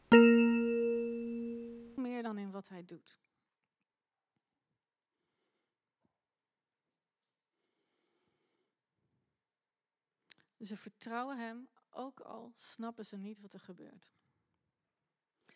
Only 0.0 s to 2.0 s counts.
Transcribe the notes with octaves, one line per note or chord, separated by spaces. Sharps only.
A#3 A#4 E7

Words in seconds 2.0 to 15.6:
meer dan in wat Hij doet. Ze vertrouwen Hem, ook al snappen ze niet wat er gebeurt.